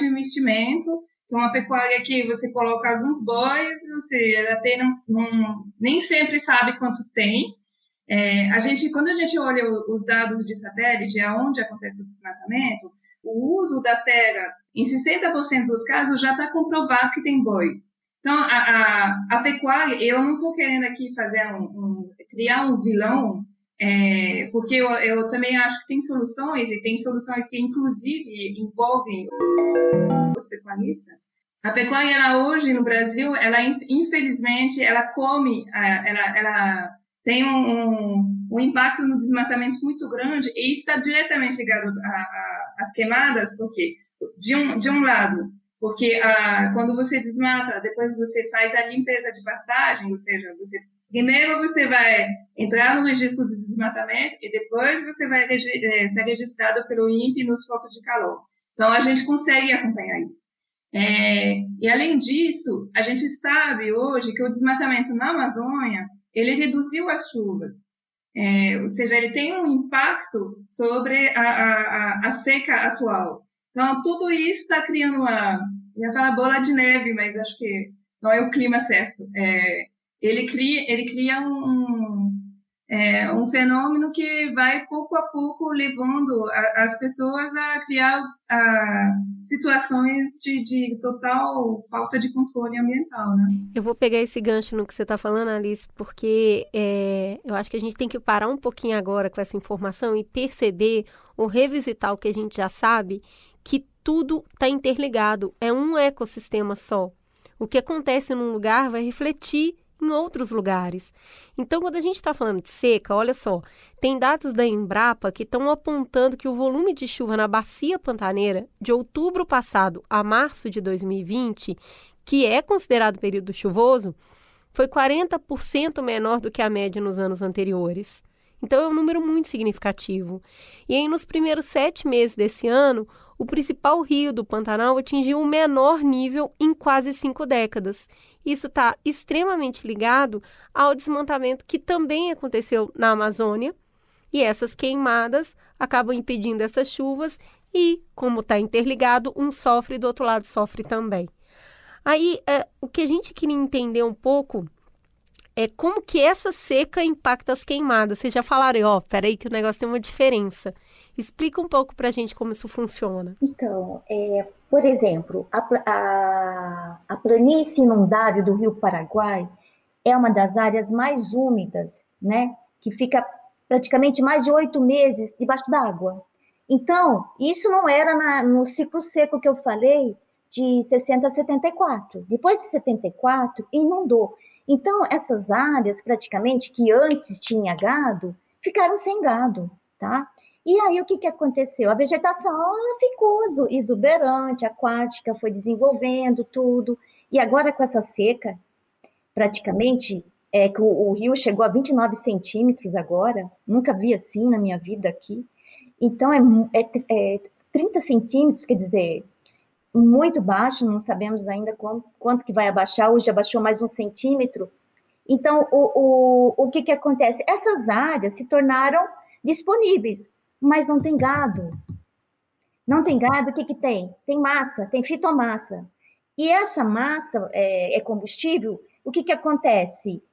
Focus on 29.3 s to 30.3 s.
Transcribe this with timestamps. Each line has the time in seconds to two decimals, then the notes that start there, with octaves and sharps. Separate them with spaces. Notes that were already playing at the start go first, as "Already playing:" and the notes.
Already playing: D4 B4
29.40 F4
29.58 E5
29.75 B4
29.93 E3
30.10 B3